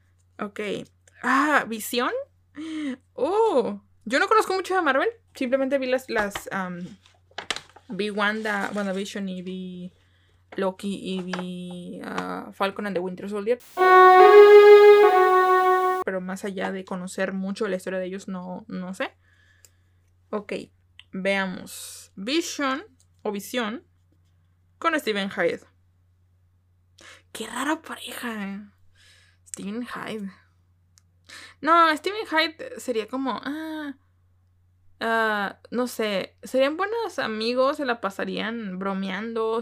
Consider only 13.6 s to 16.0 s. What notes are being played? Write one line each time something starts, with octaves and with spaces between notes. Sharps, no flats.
F#4
G#4
F#4